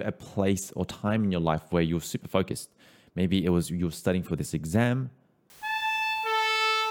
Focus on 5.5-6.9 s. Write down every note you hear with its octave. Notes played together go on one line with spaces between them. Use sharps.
A5
A4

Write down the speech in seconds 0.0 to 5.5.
a place or time in your life where you're super focused. Maybe it was you're studying for this exam.